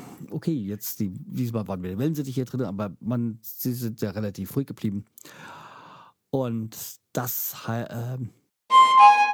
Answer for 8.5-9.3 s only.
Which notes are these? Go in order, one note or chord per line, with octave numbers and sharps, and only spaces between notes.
C6
G#5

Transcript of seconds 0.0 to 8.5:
okay, jetzt die, diesmal waren wir in hier drin, aber man, sie sind ja relativ ruhig geblieben. Und das äh,